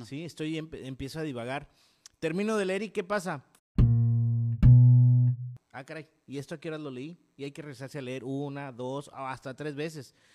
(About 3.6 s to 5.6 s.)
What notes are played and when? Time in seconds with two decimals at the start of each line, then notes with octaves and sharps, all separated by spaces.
3.78 A#2
4.63 B2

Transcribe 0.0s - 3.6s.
Sí, estoy empiezo a divagar. Termino de leer y ¿qué pasa?